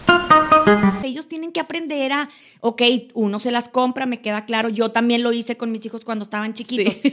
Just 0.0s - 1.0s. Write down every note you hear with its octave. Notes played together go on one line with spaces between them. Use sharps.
F4 F5
D#4 D#5
D#4 D#5
G#3 G#4
G3 G4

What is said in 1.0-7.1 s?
Ellos tienen que aprender a, ok, uno se las compra, me queda claro. Yo también lo hice con mis hijos cuando estaban chiquitos.